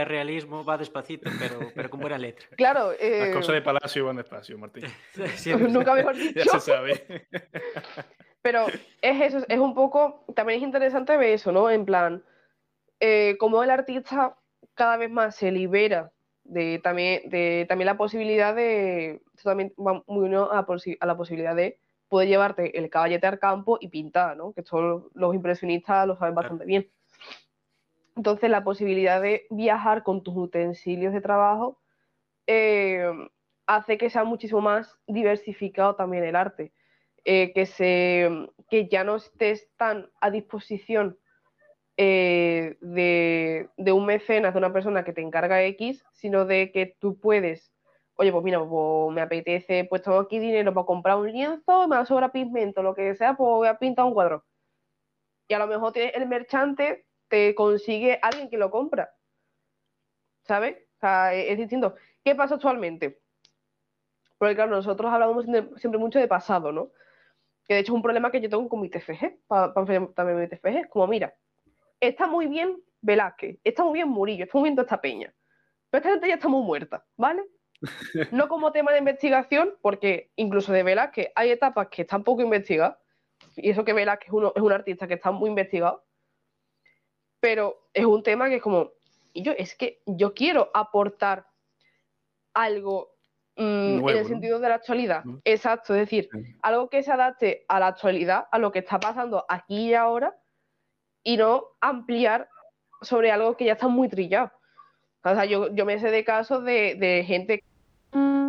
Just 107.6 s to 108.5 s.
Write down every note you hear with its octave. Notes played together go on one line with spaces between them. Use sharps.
C#4